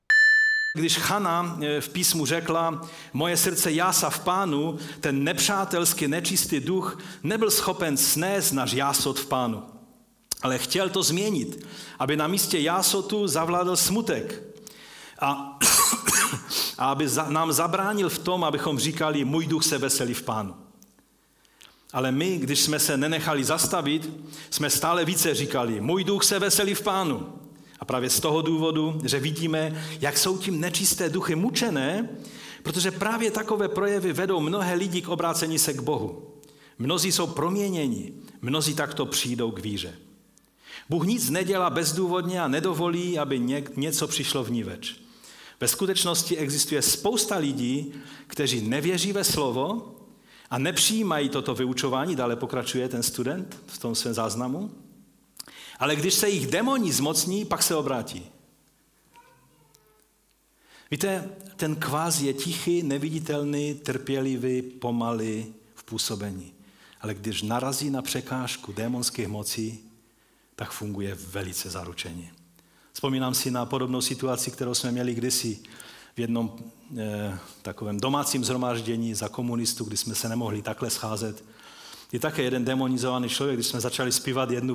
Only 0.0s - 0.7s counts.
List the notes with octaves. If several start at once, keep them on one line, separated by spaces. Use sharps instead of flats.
A6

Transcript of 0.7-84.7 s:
když Chana e, v písmu řekla, moje srdce jása v pánu, ten nepřátelský nečistý duch nebyl schopen snést náš jásot v pánu. Ale chtěl to změnit, aby na místě jásotu zavládl smutek. A, a aby za, nám zabránil v tom, abychom říkali, můj duch se veselí v pánu. Ale my, když jsme se nenechali zastavit, jsme stále více říkali, můj duch se veselí v pánu. A právě z toho důvodu, že vidíme, jak jsou tím nečisté duchy mučené, protože právě takové projevy vedou mnohé lidi k obrácení se k Bohu. Mnozí jsou proměněni, mnozí takto přijdou k víře. Bůh nic nedělá bezdůvodně a nedovolí, aby něco přišlo v ní več. Ve skutečnosti existuje spousta lidí, kteří nevěří ve slovo a nepřijímají toto vyučování, dále pokračuje ten student v tom svém záznamu, ale když se jich demoni zmocní, pak se obrátí. Víte, ten kvás je tichý, neviditelný, trpělivý, pomalý v působení. Ale když narazí na překážku démonských mocí, tak funguje velice zaručeně. Vzpomínám si na podobnou situaci, kterou jsme měli kdysi v jednom eh, takovém domácím zhromáždění za komunistů, kdy jsme se nemohli takhle scházet je také jeden demonizovaný člověk, když jsme začali zpívat jednu